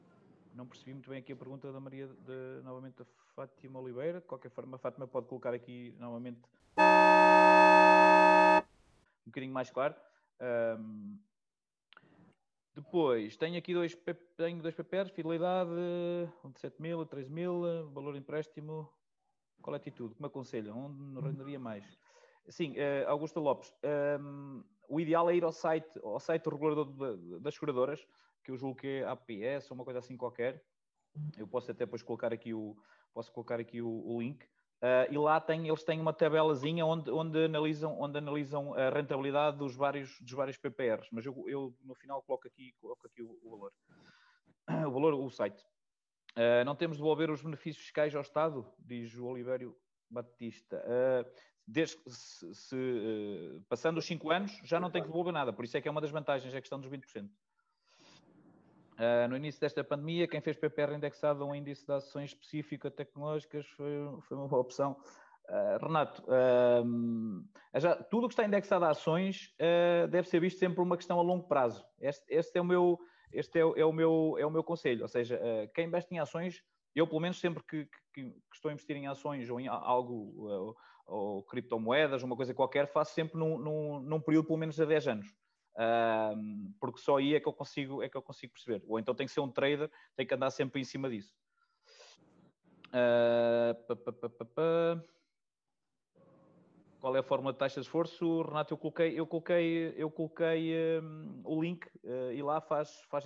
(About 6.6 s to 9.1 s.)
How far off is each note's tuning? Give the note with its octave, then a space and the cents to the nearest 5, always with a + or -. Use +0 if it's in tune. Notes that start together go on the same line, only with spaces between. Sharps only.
F#3 +0 D#4 +0 A5 -30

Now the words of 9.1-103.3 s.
um bocadinho mais claro. Um, depois, tenho aqui dois, tenho dois PPRs, fidelidade, um de 7 mil, 13 mil, valor empréstimo. Qual é a atitude? Que me aconselham? Onde renderia mais? Sim, uh, Augusta Lopes, um, ehm, o ideal é ir ao site, ao site do regulador das seguradoras, que eu julgo que é APS ou uma coisa assim qualquer. Eu posso até depois colocar aqui o, posso colocar aqui o, o link. Uh, e lá tem, eles têm uma tabelazinha onde, onde, analisam, onde analisam a rentabilidade dos vários, dos vários PPRs, mas eu, eu no final coloco aqui, coloco aqui o, o valor. O valor, o site. Uh, não temos de devolver os benefícios fiscais ao Estado, diz o Olivério Batista. Uh, desde, se, se passando os 5 anos, já não tem que devolver nada, por isso é que é uma das vantagens, é a questão dos 20%. Uh, no início desta pandemia, quem fez PPR indexado a um índice de ações específico tecnológicas foi, foi uma boa opção. Uh, Renato, uh, já, tudo o que está indexado a ações deve ser visto sempre uma questão a longo prazo. Este, este é, o meu, este é, é, o meu, é o meu conselho. Ou seja, quem investe em ações, eu pelo menos sempre que, que, que estou a investir em ações ou em algo, ou, ou criptomoedas, uma coisa qualquer, faço sempre num, num, num período pelo menos de 10 anos. Uh, porque só aí é que eu consigo é que eu consigo perceber. Ou então tem que ser um trader, tem que andar sempre em cima disso. Uh, pa, pa, pa, Qual é a fórmula de taxa de esforço? Renato, eu coloquei, eu coloquei, eu coloquei um, o link uh, e lá faz, faz